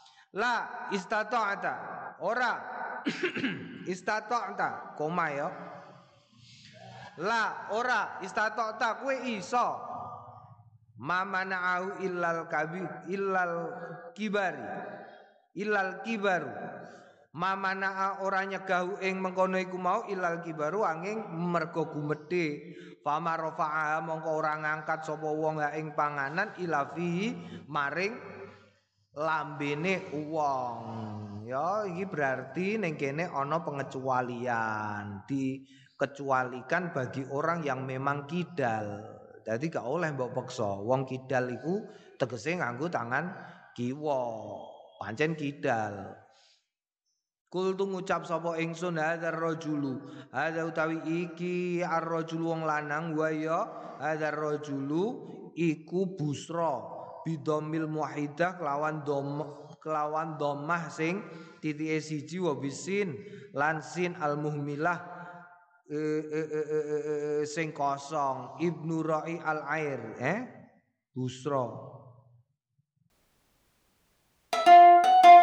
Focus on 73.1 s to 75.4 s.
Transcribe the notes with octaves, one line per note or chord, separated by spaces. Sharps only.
E5
F4
F#5
F4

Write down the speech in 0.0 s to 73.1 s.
La istata'ata ora. Istata'ta koma ya. La. Ora. Istata'ta kowe iso mamana'ahu illal kabir illal kibari illal kibaru. Mamana ora nyegahu ing mengkono iku mau ilal kibaru angin mergo gumedhe. Fama rafa'a mongko ora ngangkat sapa wong ing panganan ilafi maring lambene wong. Ya iki berarti ning kene ana pengecualian dikecualikan bagi orang yang memang kidal jadi gak oleh mbok peksa. Wong kidal iku tegese nganggo tangan kiwa. Pancen kidal. Kul tu ngucap sapa ingsun hadzal rajulu. Hadza utawi iki ar-rajulu wong lanang wa ya hadzal rajulu iku busra bidomil muhidah kelawan dom kelawan domah sing titike siji wa bisin lan sin al muhmilah e, e, e, e, e, e, sing kosong. Ibnu ra'i al air eh? Busra.